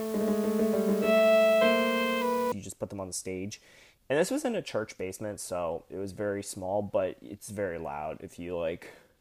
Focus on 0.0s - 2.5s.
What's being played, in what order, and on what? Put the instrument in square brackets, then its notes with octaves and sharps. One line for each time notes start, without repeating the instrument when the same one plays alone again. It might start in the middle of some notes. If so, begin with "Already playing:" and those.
Already playing: [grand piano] A3
G#3
A3
G#3
A3
A3
G3
G#3
[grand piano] A3 [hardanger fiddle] E5
[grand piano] A#3 [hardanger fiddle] C5
[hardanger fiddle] B4